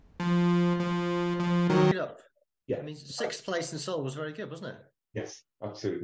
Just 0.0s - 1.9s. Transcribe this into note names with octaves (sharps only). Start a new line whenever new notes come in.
F3
F3
F3
D#3 F#3